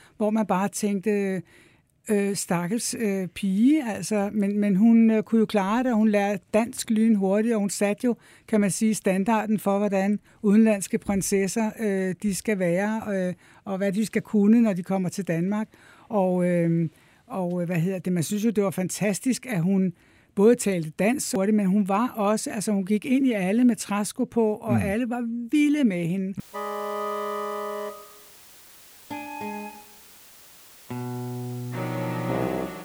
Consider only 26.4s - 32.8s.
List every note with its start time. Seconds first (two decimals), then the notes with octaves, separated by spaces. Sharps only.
26.54 G#3 G#4 D5 D#5 B5
29.10 D4 G#5
29.41 G#3
30.90 B2
31.73 D#3 F3 F#3 D4
32.29 C2